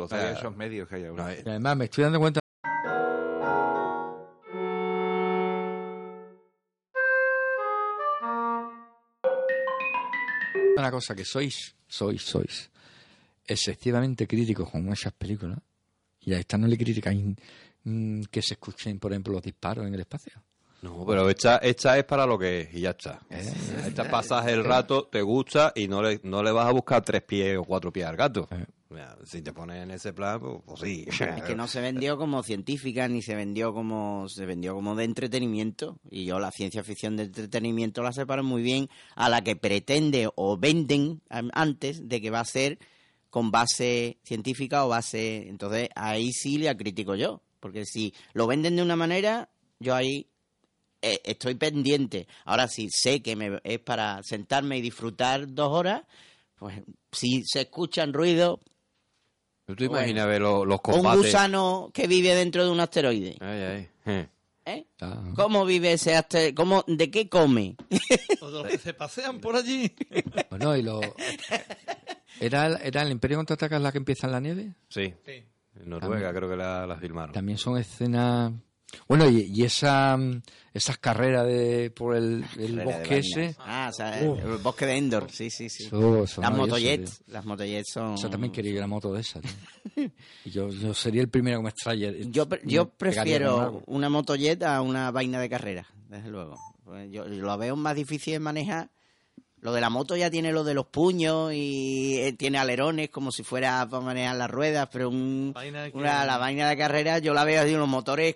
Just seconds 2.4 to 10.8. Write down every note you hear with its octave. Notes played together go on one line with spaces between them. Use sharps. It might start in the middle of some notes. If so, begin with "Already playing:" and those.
D4 A#5 G6 B6
E2 B3 A#4 C#5 F#5 C6 F6 G#6
C#3 B3 B4 G#5 A#5 F6
F#4
F#3 A4
C5
G#4
D5
A#3
C5
A#6
C6
D#7
B5
B6
A6
A#6
G4